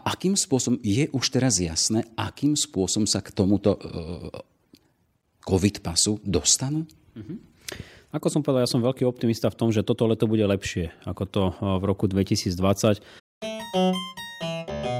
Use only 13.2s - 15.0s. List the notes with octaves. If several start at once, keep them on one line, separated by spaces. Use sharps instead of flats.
A3
A#5
F#3
C6
A#5
E3
D2
B2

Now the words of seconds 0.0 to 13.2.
akým spôsobom, je už teraz jasné, akým spôsobom sa k tomuto COVID pasu dostanú? Mm-hmm. Ako som povedal, ja som veľký optimista v tom, že toto leto bude lepšie ako to v roku 2020.